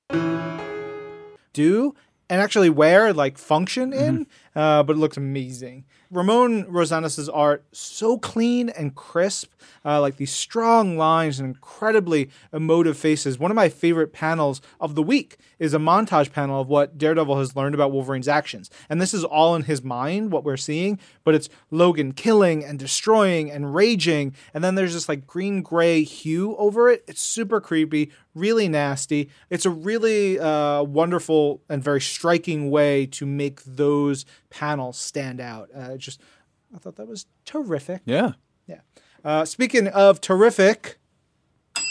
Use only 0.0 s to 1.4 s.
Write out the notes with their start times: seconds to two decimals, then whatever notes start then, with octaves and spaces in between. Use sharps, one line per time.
0.10 E3 C#4
0.58 G#4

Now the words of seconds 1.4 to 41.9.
do and actually wear, like function in, uh, but it looks amazing. Ramon Rosanas' art, so clean and crisp, uh, like these strong lines and incredibly emotive faces. One of my favorite panels of the week is a montage panel of what Daredevil has learned about Wolverine's actions. And this is all in his mind, what we're seeing, but it's Logan killing and destroying and raging. And then there's this like green gray hue over it. It's super creepy, really nasty. It's a really uh, wonderful and very striking way to make those panels stand out. Uh, just, I thought that was terrific. Yeah. Yeah. Uh, speaking of terrific,